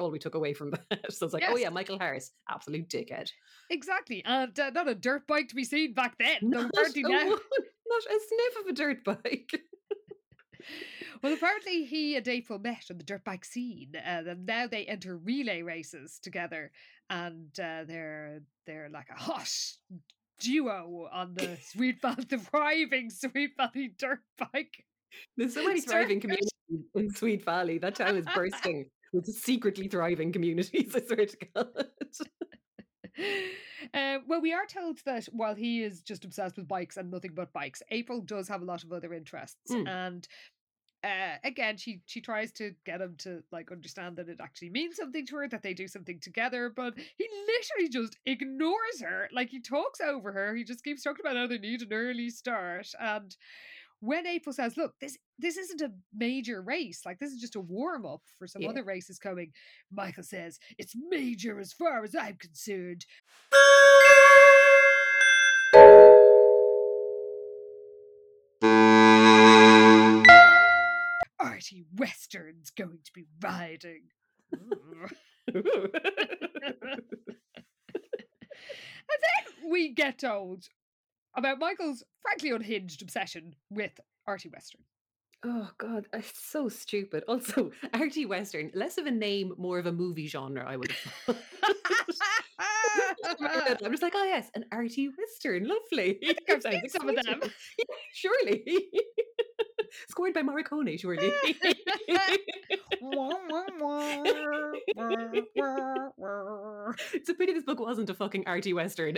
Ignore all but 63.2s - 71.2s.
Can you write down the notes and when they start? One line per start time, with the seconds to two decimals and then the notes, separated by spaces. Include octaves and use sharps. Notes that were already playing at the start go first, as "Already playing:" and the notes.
63.53 C#5 F6 G6 G#6
64.01 C7 E7
65.21 G6
65.73 G#4 B4 C#5 D#5 A5
68.63 A2
70.25 F5 B6